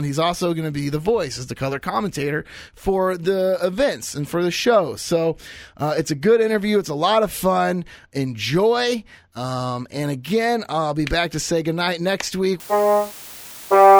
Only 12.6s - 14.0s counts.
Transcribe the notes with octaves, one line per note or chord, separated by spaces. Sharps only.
G#3
G3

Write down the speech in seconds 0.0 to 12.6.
He's also going to be the voice as the color commentator for the events and for the show. So uh, it's a good interview. It's a lot of fun. Enjoy. Um, and again, I'll be back to say goodnight next week.